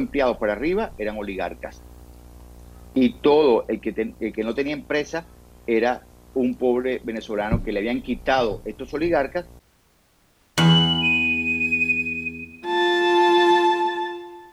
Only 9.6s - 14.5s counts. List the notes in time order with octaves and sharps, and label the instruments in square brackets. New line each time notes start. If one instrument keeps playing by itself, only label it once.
[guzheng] E2 [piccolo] F#7
[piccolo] D#7
[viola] F4 A5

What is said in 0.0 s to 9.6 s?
empleados para arriba eran oligarcas. Y todo el que, el que no tenía empresa era un pobre venezolano que le habían quitado estos oligarcas